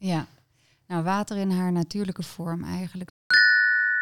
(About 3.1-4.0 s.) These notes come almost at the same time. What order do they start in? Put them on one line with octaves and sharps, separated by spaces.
F#6 A6 A#6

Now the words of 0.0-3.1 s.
Ja. Nou, water in haar natuurlijke vorm eigenlijk.